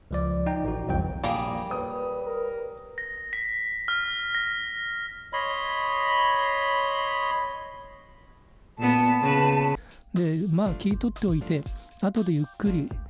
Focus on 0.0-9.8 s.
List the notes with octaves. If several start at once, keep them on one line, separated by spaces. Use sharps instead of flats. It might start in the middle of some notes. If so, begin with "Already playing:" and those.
C#2 F3 D5
D#4 G5 A#5
A1 F#4
C2 F2 E3 G5
A#1 G3 A#3 G#4
B4 C#5 D#6
A#4
A#6
B6
F6
A#6
C#5 D#5 B5 C6
A#2 B3 A5
C#3 B4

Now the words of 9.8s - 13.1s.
でまあ切り取っておいて後でゆっくり